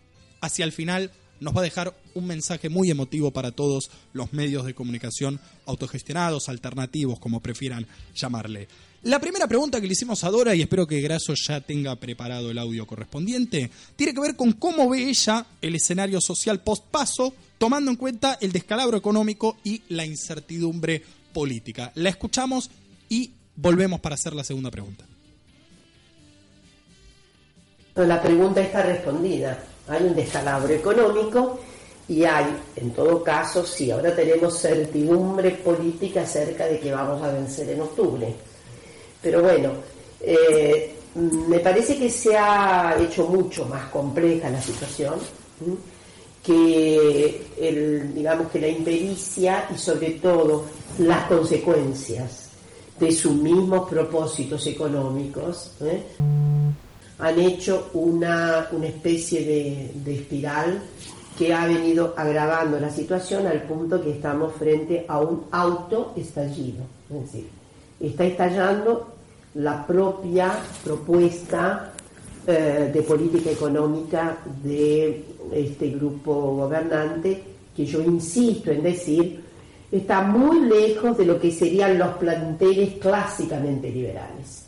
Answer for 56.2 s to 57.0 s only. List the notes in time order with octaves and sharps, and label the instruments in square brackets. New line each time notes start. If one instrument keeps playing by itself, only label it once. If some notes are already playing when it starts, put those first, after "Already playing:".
Already playing: [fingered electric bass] D3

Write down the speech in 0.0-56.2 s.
hacia el final nos va a dejar un mensaje muy emotivo para todos los medios de comunicación autogestionados, alternativos, como prefieran llamarle. La primera pregunta que le hicimos a Dora, y espero que Graso ya tenga preparado el audio correspondiente, tiene que ver con cómo ve ella el escenario social post-paso, tomando en cuenta el descalabro económico y la incertidumbre política. La escuchamos y volvemos para hacer la segunda pregunta. La pregunta está respondida. Hay un descalabro económico y hay, en todo caso, sí, ahora tenemos certidumbre política acerca de que vamos a vencer en octubre. Pero bueno, eh, me parece que se ha hecho mucho más compleja la situación, que el, digamos que la impericia y sobre todo las consecuencias de sus mismos propósitos económicos ¿eh?